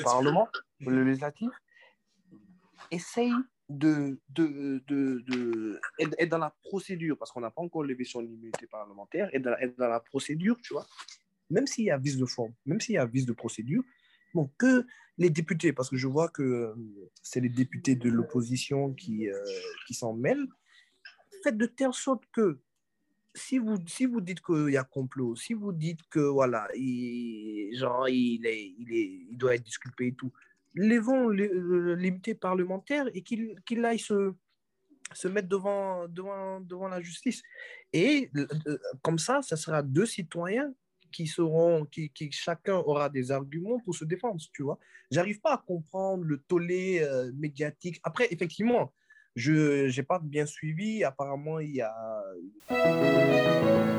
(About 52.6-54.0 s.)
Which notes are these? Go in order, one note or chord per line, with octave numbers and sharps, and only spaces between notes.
B3 E5
E3
C#3 E5
C#3
B3 D#5
E3
A2 C#5
A2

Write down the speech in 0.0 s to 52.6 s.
Parlement, le législatif, essaye de, de, de, de être, dans la procédure, parce qu'on n'a pas encore levé son immunité parlementaire, être dans, être dans la procédure, tu vois, même s'il y a vice de forme, même s'il y a vice de procédure, bon, que les députés, parce que je vois que euh, c'est les députés de l'opposition qui, euh, qui s'en mêlent, faites de telle sorte que si vous, si vous dites qu'il y a complot, si vous dites que voilà, il, genre, il, est, il, est, il doit être disculpé et tout, levons l'immunité parlementaire et qu'il qu'il aille se, se mettre devant, devant, devant la justice. Et comme ça, ça sera deux citoyens qui seront, qui, qui chacun aura des arguments pour se défendre, tu vois. J'arrive pas à comprendre le tollé euh, médiatique. Après, effectivement, je n'ai pas bien suivi. Apparemment, il y a,